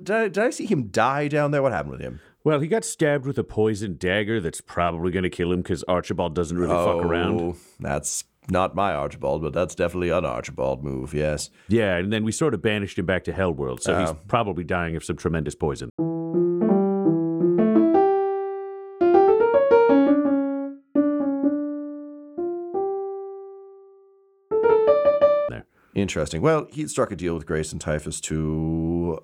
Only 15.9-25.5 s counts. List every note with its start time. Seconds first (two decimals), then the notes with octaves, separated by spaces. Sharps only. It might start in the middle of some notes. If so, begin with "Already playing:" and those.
15.98 E3
16.34 F3
16.61 A3
16.69 G3
17.05 E3
17.40 F3
17.58 A3
17.75 E4
17.94 G4
19.01 F4
19.14 G4
19.28 A4
19.40 A#4
19.54 C#5
19.71 A#4
19.89 C#4
20.06 D4
20.25 C#4
20.95 D4
21.20 C#4
21.43 D4
22.38 F4
22.74 G4
24.51 A4
24.63 A#4
24.69 A4
24.87 D5
25.05 D5
25.21 D5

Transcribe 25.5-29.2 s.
there. Interesting. Well, he struck a deal with Grayson Typhus to